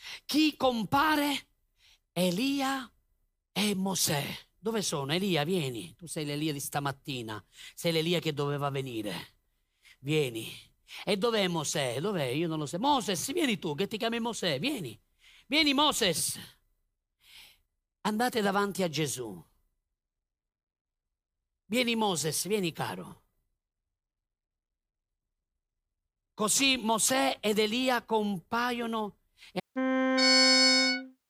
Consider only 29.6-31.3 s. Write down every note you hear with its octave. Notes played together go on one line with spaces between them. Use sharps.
C4
F#5